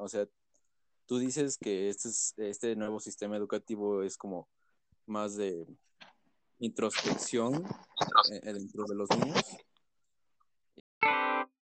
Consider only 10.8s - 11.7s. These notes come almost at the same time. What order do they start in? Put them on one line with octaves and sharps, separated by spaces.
A4 D4 B4 C4 G4